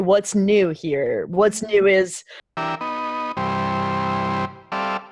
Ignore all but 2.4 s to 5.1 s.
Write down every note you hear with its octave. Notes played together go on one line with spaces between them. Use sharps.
E3 D4 G4 A#4 E5
B3 D#4
G2 C3 E3 G3 C5
G3 C4 A4 D5 E5 F5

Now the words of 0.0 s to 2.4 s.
what's new here? What's new is